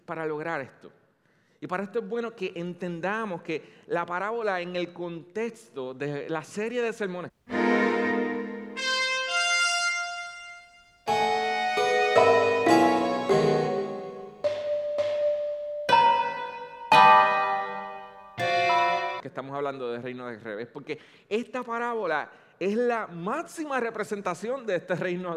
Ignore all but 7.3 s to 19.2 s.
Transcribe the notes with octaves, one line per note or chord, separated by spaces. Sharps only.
G#3 B3 D#4 F4 A4 A#4
C5
F5
A3 D#5 F#5 G#5
G#4 B4
G#2 C3 A#4 D5 E5 B5
B1 E4 F4 C#5 E5 F5 G#5
B1 B2 D#3 G#3 G4
D5
D5
B4 C#5 A#5
G3 B4 D#5 A5
F3 F#4 D5 F5 A6
B5 E6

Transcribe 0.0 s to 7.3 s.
para lograr esto? Y para esto es bueno que entendamos que la parábola en el contexto de la serie de sermones